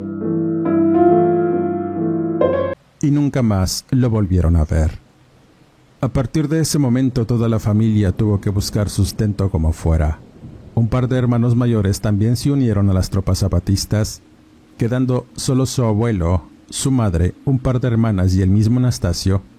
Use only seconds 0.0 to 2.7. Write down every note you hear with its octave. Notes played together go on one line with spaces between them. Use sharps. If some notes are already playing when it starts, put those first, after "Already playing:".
Already playing: G2 E3
E3 A3
G2 E4
F4
E3 A3
G2
E3 A3
F#2 C5
C#5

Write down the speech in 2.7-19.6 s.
y nunca más lo volvieron a ver. A partir de ese momento toda la familia tuvo que buscar sustento como fuera. Un par de hermanos mayores también se unieron a las tropas zapatistas, quedando solo su abuelo, su madre, un par de hermanas y el mismo Anastasio,